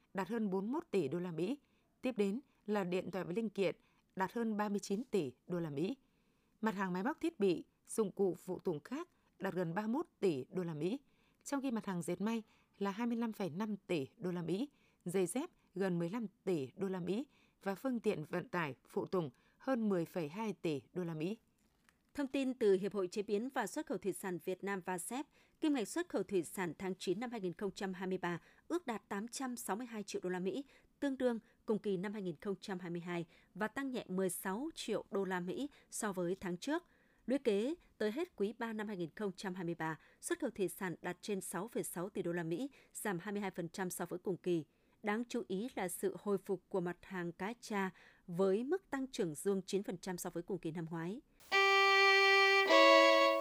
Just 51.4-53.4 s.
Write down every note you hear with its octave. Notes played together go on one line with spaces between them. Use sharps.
G4
E4 C#5